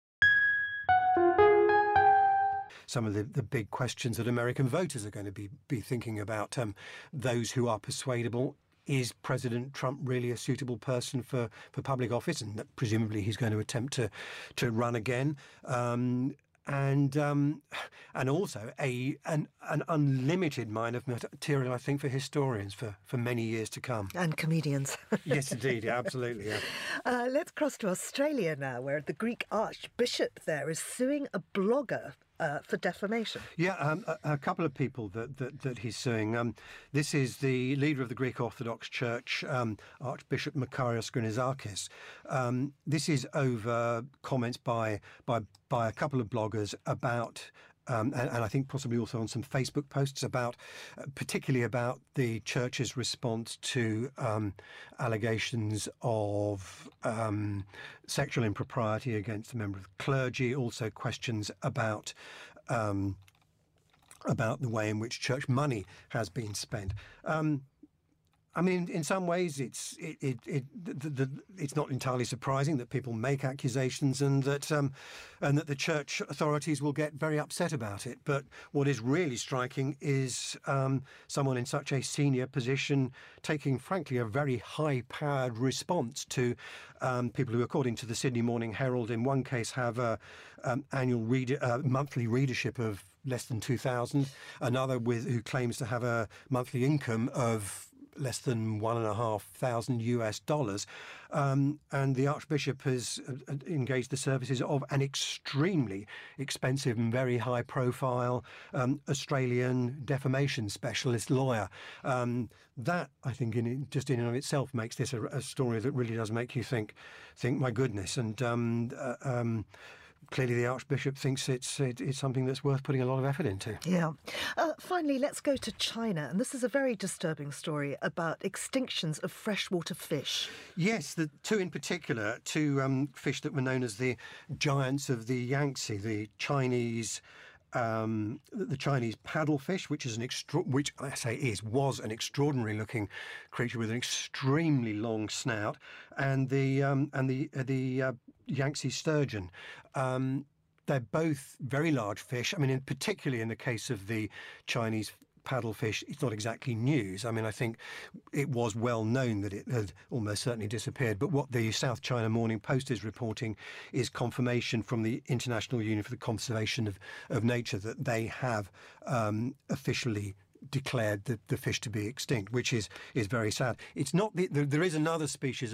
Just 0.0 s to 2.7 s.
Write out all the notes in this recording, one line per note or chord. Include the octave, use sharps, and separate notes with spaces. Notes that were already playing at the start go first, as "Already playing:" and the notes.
G#6
F#5
F4
G#4
G#5
G5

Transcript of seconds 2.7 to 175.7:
some of the, the big questions that American voters are going to be be thinking about. Um, those who are persuadable is President Trump really a suitable person for, for public office? And presumably he's going to attempt to to run again. Um, and um, and also a an, an unlimited mine of material, I think, for historians for, for many years to come. And comedians. yes, indeed, absolutely. Yeah. Uh, let's cross to Australia now, where the Greek Archbishop there is suing a blogger uh, for defamation. Yeah, um, a, a, couple of people that, that, that he's suing. Um, this is the leader of the Greek Orthodox Church, um, Archbishop Makarios Griniezakis. Um, this is over comments by, by, by a couple of bloggers about um, and, and, I think possibly also on some Facebook posts about, uh, particularly about the church's response to um, allegations of um, sexual impropriety against a member of the clergy, also questions about. Um, about the way in which church money has been spent. Um, I mean, in some ways, it's it, it, it the, the, it's not entirely surprising that people make accusations and that um, and that the church authorities will get very upset about it. But what is really striking is um, someone in such a senior position taking, frankly, a very high-powered response to um, people who, according to the Sydney Morning Herald, in one case have a um, annual reader, uh, monthly readership of less than 2,000. Another with who claims to have a monthly income of less than one and a half thousand US dollars. Um, and the Archbishop has uh, engaged the services of an extremely expensive and very high profile um, Australian defamation specialist lawyer. Um, that, I think, in, just in and of itself makes this a, a, story that really does make you think, think, my goodness. And um, uh, um, clearly the Archbishop thinks it's it, it's something that's worth putting a lot of effort into. Yeah. Uh, finally, let's go to China, and this is a very disturbing story about extinctions of freshwater fish. Yes, the two in particular, two um, fish that were known as the giants of the Yangtze, the Chinese um, the Chinese paddlefish, which is an extra- which I say is was an extraordinary looking creature with an extremely long snout, and the um, and the uh, the uh, Yangtze sturgeon. Um, they're both very large fish. I mean, in, particularly in the case of the Chinese paddlefish, it's not exactly news. I mean, I think it was well known that it had almost certainly disappeared. But what the South China Morning Post is reporting is confirmation from the International Union for the Conservation of, of Nature that they have um, officially declared the, the fish to be extinct, which is is very sad. It's not the, there, there is another species